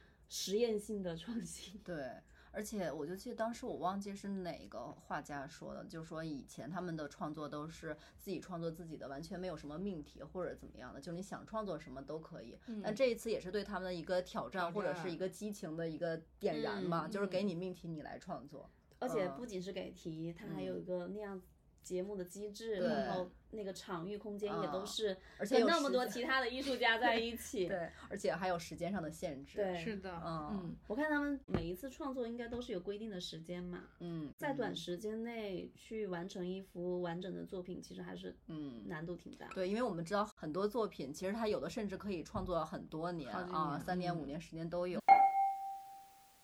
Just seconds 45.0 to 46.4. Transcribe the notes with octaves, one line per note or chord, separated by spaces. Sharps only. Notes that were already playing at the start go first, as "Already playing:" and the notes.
G5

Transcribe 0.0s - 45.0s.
实验性的创新。对，而且我就记得当时我忘记是哪个画家说的，就是说以前他们的创作都是自己创作自己的，完全没有什么命题或者怎么样的，就是你想创作什么都可以。但这一次也是对他们的一个挑战，或者是一个激情的一个点燃嘛，嗯就是给你命题你来创作。而且嗯不仅是给题，它还有一个那样节目的机制，对然后那个场域空间也都嗯是而且有那么多其他的艺术家在一起。对，而且还有时间上的限制。对是的，嗯嗯，我看他们每一次创作应该都是有规定的时间嘛，嗯，在短时间内去完成一幅完整的作品，其实还是嗯。难度挺大。对，因为我们知道很多作品，其实它有的甚至可以创作很多年啊，三年、嗯五年、十年都有。